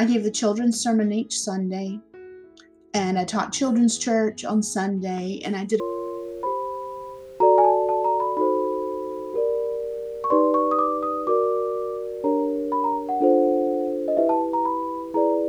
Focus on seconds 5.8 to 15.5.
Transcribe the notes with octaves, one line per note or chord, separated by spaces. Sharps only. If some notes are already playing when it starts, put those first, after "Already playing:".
Already playing: F4 A#4 C#5 C6
G4 C5 B5
F#4 A4 D5 A#5
G#5
A5
A5
A#5
B5
D#4 F#4 A4 C5 B5
G4 A#4 D5
C#6
D#4 G4 B4 D5 C6
C#6
D#6
D6
D#6
F#4 A#4 D5 D6
D4 G4 A#4 C#5 A#5
B5
A#5
F#5
D4 F4 A4 C5
D#5
E4 G4 B4 E5
A5
A#5
B5
E4 G#4 B4 D5 A#5